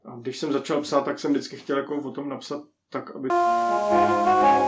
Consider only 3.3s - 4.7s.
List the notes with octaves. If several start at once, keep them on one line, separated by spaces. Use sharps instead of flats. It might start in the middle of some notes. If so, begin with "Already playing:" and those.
Already playing: F4
A#2
G#3
G#2 F4
F4
G#2
F#4
G#2
C#4